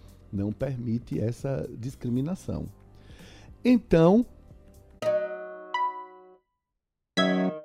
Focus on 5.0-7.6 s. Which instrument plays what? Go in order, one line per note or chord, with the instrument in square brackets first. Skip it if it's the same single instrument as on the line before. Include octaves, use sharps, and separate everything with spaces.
[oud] F#3 D#4
[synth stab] B5
[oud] D#3 [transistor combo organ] F#3 C#4 [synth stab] E5 G#6 B6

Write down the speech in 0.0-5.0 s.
não permite essa discriminação. Então,